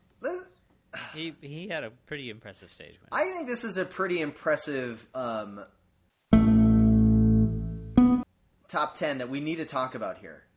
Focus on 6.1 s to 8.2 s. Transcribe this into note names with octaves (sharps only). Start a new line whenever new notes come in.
A1 A3
B3